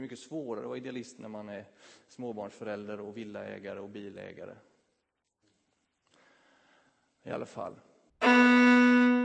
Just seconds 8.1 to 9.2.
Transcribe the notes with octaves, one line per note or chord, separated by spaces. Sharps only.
B3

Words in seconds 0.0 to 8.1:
är mycket svårare att vara idealist när man är småbarnsförälder och villaägare och bilägare. I alla fall.